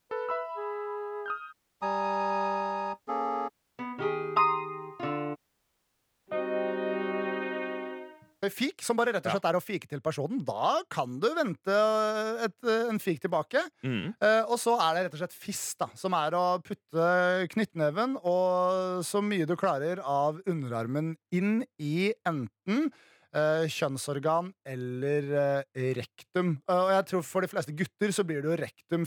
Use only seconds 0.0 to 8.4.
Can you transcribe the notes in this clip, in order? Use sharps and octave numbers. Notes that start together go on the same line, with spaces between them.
A4 B4
E5 B5 E6
G#4
D#6 F6 G6
G3 G#5 A#5 D#6
A#3 C#4 G#4 A4
B3
D#3 G4 G#4
A#5 C6 D#6
D3 F4
G3 C4 D#4 F#4 D#5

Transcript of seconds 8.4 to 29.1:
du fik, som bare rett og Ja. slett er å fike til personen. Da kan du vente et, en fik tilbake. Mm. Uh, og så er det rett og slett fist, da, som er å putte knyttneven og så mye du klarer av underarmen inn i enten uh, kjønnsorgan eller eh, rektum. Eh, og jeg tror for de fleste gutter så blir det jo rektum